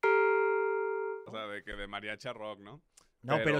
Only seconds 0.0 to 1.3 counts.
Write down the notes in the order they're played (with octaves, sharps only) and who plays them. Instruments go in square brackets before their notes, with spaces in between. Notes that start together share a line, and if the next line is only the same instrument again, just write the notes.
[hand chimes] G4 A4 A#5 F6 C7 D7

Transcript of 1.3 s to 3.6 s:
O sea, de que de mariachi a rock, ¿no? No, pero...